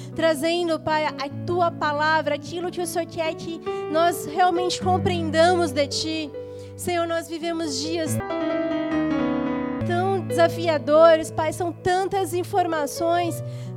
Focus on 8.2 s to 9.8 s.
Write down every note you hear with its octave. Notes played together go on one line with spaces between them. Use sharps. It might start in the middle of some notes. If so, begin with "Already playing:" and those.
Already playing: C#2 B2 G4
E4
D#4
E4
D#4
D#2 D#3 D#4
C#4
B3
B3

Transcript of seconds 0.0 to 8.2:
trazendo, Pai, a tua palavra, aquilo que o Senhor quer que nós realmente compreendamos de ti. Senhor, nós vivemos dias